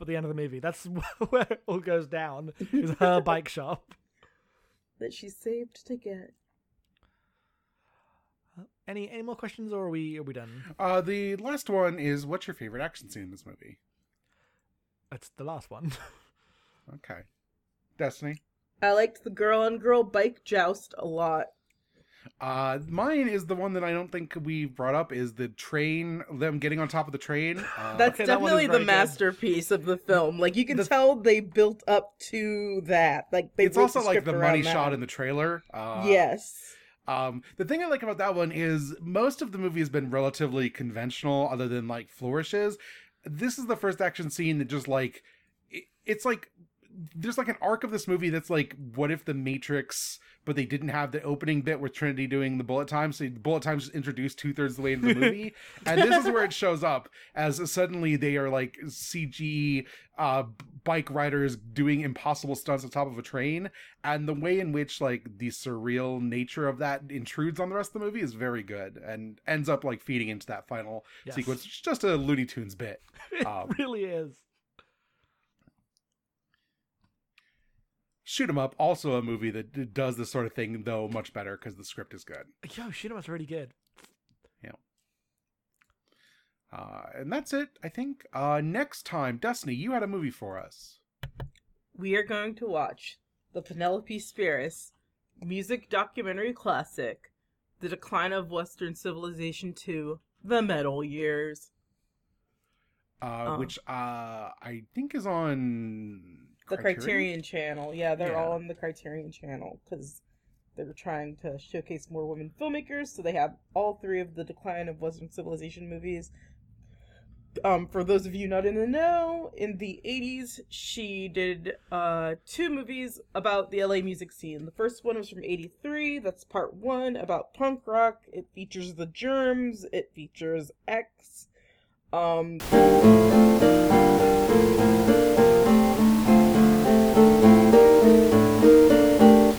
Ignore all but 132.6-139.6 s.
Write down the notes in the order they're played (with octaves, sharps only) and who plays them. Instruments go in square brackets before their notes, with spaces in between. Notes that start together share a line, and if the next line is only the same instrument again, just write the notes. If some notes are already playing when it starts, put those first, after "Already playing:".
[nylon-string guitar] D#3 G3 A#3 D4 G4
A2 F3 A3
A3 C4 F4 A4 D5
F3 A#3 D#4 A#4 D5
D3 G3 A#3 D4 F4
G3 D4 F4 A#4
A2 F3 A#3 F4 A4
A2 F3 A#3
A#3 D4 A4 D5
C3 F3 A#3 F4 A#4
A3 C4 G4 D5
D3 A3 D#4
D3 A3 C4 F4 C5
D3 F3 A3
A3 C4 G4
D#3 A3 D4 A4
A2 A3 C4 F4
A#3 D#4 G4 A#4 D5
A3 D#4 A#4
A2 A3 D4
A#3 D#4 A#4
A#3 D4 A4 D5
A3 D4 G4 A#4 D5